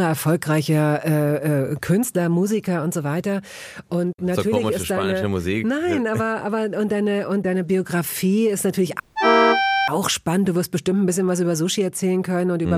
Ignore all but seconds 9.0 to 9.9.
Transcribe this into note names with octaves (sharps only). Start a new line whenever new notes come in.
A5
A#3 E4 G4 G5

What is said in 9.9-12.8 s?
auch spannend. Du wirst bestimmt ein bisschen was über Sushi erzählen können und über